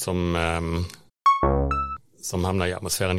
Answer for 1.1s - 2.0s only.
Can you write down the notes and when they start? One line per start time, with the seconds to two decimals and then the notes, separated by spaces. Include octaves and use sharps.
1.26 C#6
1.43 C#2
1.71 E6